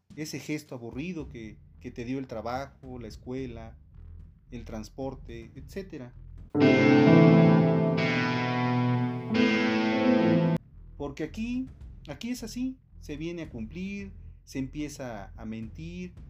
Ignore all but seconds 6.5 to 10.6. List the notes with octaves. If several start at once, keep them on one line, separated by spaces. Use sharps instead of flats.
D3
A2 C3
D3
E3
D3
D3
B2
A3
A2 B3
C4
B3
F3
E3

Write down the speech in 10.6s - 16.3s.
Porque aquí, aquí es así, se viene a cumplir, se empieza a mentir,